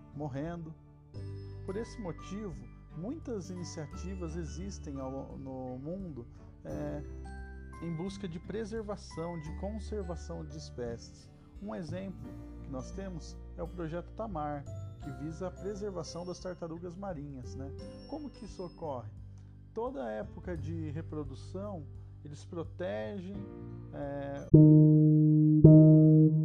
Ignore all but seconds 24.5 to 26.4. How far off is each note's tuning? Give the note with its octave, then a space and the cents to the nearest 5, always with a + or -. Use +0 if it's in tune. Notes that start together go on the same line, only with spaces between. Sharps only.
D#3 -25
D#3 +0